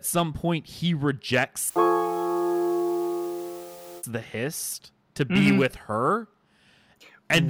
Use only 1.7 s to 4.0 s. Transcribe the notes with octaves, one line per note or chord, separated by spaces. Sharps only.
F3 A4 G#5 C#6